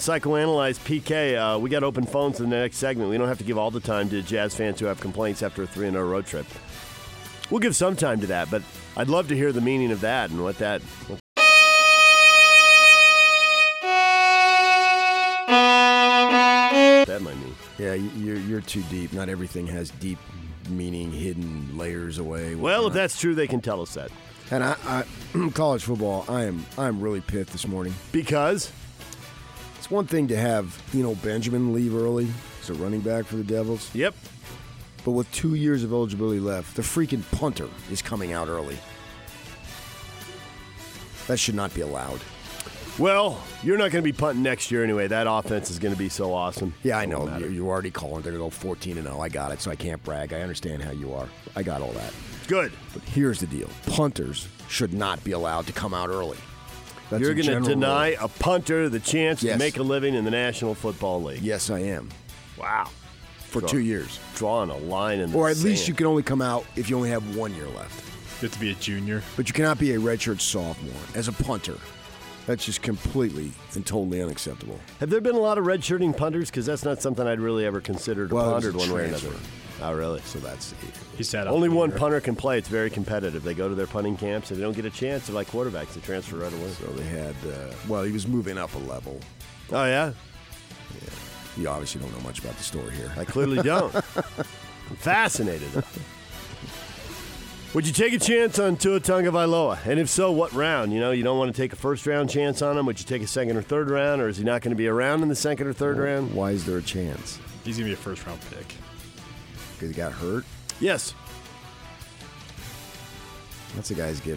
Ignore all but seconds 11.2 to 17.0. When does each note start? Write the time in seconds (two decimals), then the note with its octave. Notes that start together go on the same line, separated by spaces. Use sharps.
11.38 D#5
13.84 F#4
15.49 B3
16.31 B3
16.72 C#4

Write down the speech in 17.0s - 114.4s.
that might mean. Yeah, you- you're you're too deep. Not everything has deep meaning, hidden layers away. Well, if that's true, they can tell us that. and I, I college football, I am I am really pissed this morning. Because It's one thing to have you know Benjamin leave early as a running back for the Devils, Yep. but with two years of eligibility left, the freaking punter is coming out early. That should not be allowed. Well, you're not going to be punting next year anyway. That offense is going to be so awesome. Yeah, I know. you're already calling. They're going to go 14 and 0. I got it, so I can't brag. I understand how you are. I got all that. Good. But here's the deal punters should not be allowed to come out early. That's You're going to deny rule. a punter the chance to make a living in the National Football League. Yes, I am. Wow. For two years. Drawing a line in the Or at least you can only come out if you only have one year left. You have to be a junior. But you cannot be a redshirt sophomore as a punter. That's just completely and totally unacceptable. Have there been a lot of redshirting punters? Because that's not something I'd really ever considered Well, it pondered a one way or another. Oh, really? So that's He sat out Only one year. punter can play. It's very competitive. They go to their punting camps. If they don't get a chance, they're like quarterbacks. They transfer right away. so they had. Uh, well, he was moving up a level. Oh, yeah? Yeah. You obviously don't know much about the story here. I clearly don't. I'm fascinated. Would you take a chance on Tua Tagovailoa? And if so, what round? You know, you don't want to take a first round chance on him. Would you take a second or third round, or is he not going to be around in the second or third round? Why is there a chance? He's gonna be a first round pick. Because he got hurt. Yes. Lots of guys get